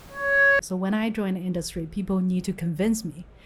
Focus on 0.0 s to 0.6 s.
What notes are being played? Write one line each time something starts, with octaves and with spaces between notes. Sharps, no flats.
C#5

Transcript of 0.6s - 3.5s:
So when I joined the industry, people need to convince me